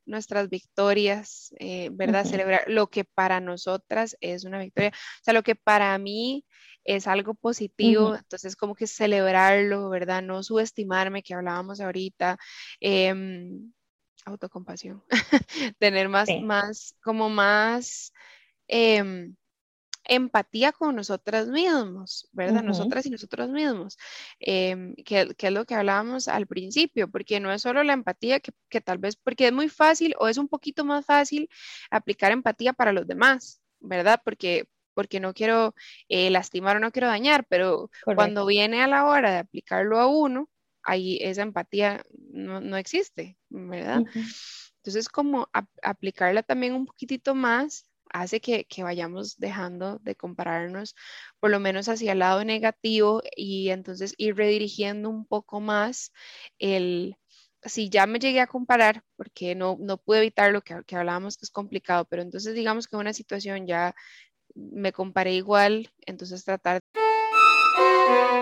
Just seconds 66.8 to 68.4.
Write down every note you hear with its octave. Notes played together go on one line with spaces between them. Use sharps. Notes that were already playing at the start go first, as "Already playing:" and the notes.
A4
D#6 E6
F#4 C5
B3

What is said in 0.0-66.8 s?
nuestras victorias, eh, ¿verdad? Celebrar lo que para nosotras es una victoria, o sea, lo que para mí es algo positivo, entonces como que celebrarlo, ¿verdad? No subestimarme, que hablábamos ahorita. Em, autocompasión, tener más, más, como más... Eh, empatía con nosotras mismos, ¿verdad? Nosotras y nosotros mismos, em, que, es lo que hablábamos al principio, porque no es solo la empatía, que, tal vez porque es muy fácil o es un poquito más fácil aplicar empatía para los demás, ¿verdad? Porque, porque no quiero eh, lastimar o no quiero dañar, pero cuando viene a la hora de aplicarlo a uno, ahí esa empatía no, existe, ¿verdad? Entonces, como aplicarla también un poquitito más hace que, vayamos dejando de compararnos por lo menos hacia el lado negativo y entonces ir redirigiendo un poco más el, si ya me llegué a comparar, porque no, no pude evitar lo que, que hablábamos que es complicado, pero entonces digamos que una situación ya me comparé igual, entonces tratar